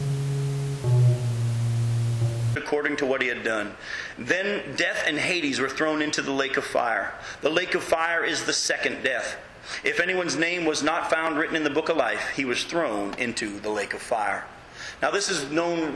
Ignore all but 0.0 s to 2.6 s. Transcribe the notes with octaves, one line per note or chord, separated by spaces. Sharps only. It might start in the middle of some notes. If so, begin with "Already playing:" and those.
Already playing: C#3
B2
A#2
A#2